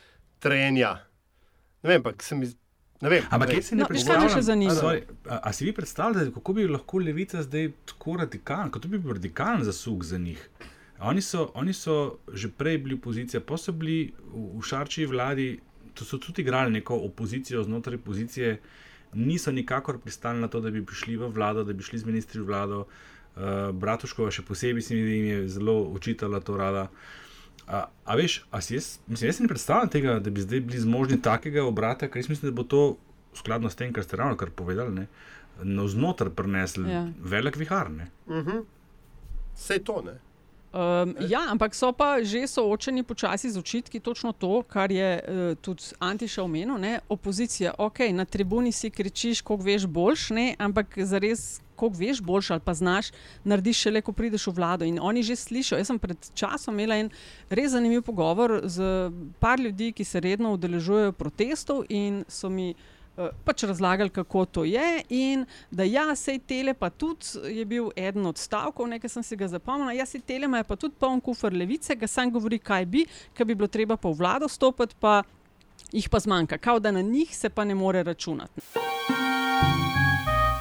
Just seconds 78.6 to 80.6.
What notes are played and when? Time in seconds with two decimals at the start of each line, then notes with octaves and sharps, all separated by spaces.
78.76 A#4 G5 A#5 C#6
79.09 C4 A#4
79.62 F2 C#3 E3
79.95 F#2 C#3 G#5
80.27 A#1 D#5